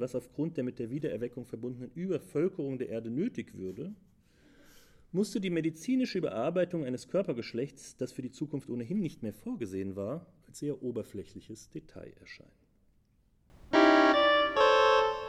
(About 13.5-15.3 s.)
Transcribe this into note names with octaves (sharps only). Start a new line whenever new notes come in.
C#4 D#4 E4 G4
D5 A6
A4 C5 C#5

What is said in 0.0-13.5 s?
was aufgrund der mit der Wiedererweckung verbundenen Übervölkerung der Erde nötig würde, musste die medizinische Überarbeitung eines Körpergeschlechts, das für die Zukunft ohnehin nicht mehr vorgesehen war, als sehr oberflächliches Detail erscheinen.